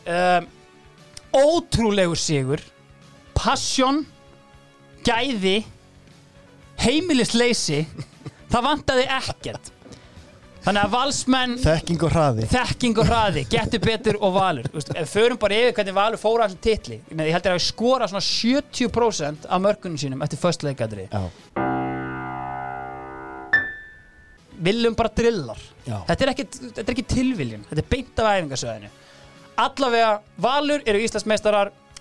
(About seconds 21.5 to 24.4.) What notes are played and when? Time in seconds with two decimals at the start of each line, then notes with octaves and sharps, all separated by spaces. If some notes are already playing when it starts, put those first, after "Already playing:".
21.56 C2
23.53 A6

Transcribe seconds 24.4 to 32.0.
viljum bara drillar Já. þetta er ekki, þetta er ekki tilviljun. Þetta er beint af æfingasöðinu allavega, valur eru Íslandsmeistarar